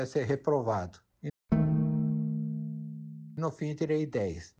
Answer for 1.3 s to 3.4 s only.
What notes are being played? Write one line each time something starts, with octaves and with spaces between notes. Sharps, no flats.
D#3 A3